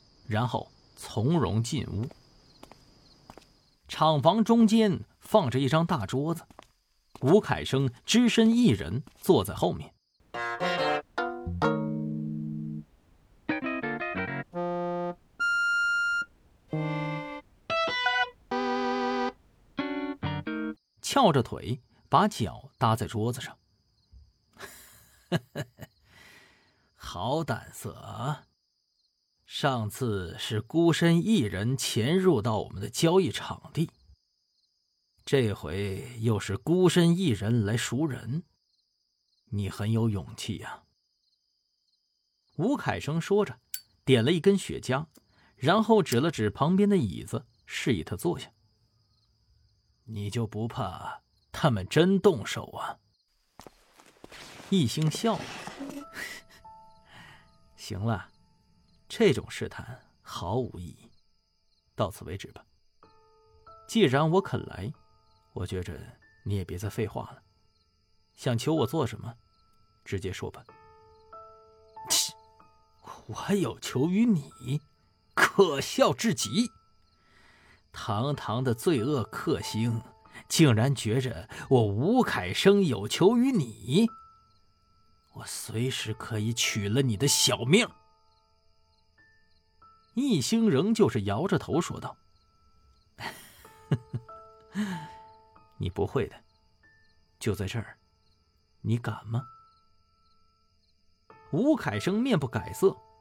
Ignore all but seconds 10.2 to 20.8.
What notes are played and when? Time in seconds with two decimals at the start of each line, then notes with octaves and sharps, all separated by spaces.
10.34 A#2
10.60 F3 F#3 A#3
10.78 A#2 D3 C4
11.18 B3 F4
11.46 F2
11.62 D#3 A3 D#4 A#4 C#5
13.49 D#4 B4 C#5 G5
13.62 C4 E4 D#5
13.83 D3 A#3 F4 A4
14.00 F4 D#5
14.15 F#2 A#3 E4 F#4 A#4 G5
14.27 C#3 F#3 A#3 E4 A#4
14.54 F3
15.40 F6
16.73 D#3 D4 C5
17.70 E5
17.89 B4
18.06 F#5 F#6
18.51 B3 G4
19.79 C#4 D4 F#4
20.23 F#2 D3 D4 A#5
20.47 A3 D#4 A#4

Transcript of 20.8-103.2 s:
翘着腿，把脚搭在桌子上。好胆色啊！上次是孤身一人潜入到我们的交易场地，这回又是孤身一人来赎人，你很有勇气呀。吴凯生说着，点了一根雪茄，然后指了指旁边的椅子，示意他坐下。你就不怕他们真动手啊？易星笑了，行了。这种试探毫无意义，到此为止吧。既然我肯来，我觉着你也别再废话了。想求我做什么，直接说吧。切，我有求于你，可笑至极！堂堂的罪恶克星，竟然觉着我吴凯生有求于你？我随时可以取了你的小命。易兴仍旧是摇着头说道：“你不会的，就在这儿，你敢吗？”吴凯生面不改色，